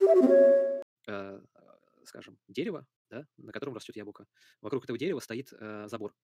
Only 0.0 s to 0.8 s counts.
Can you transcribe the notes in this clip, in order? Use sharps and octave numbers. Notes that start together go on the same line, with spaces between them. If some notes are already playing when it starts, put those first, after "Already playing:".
G4
E5
F#4
C4
C#5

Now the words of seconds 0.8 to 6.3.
э, скажем, дерево, да, на котором растет яблоко. Вокруг этого дерева стоит э, забор.